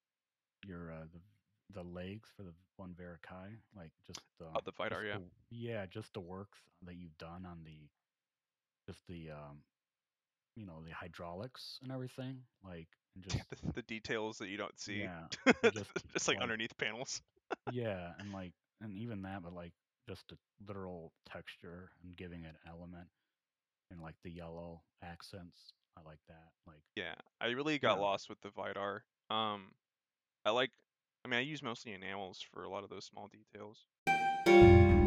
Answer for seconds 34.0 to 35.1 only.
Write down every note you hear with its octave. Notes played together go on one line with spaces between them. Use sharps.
G5
G3 F4 C#5
F2 A2
C#2 D#4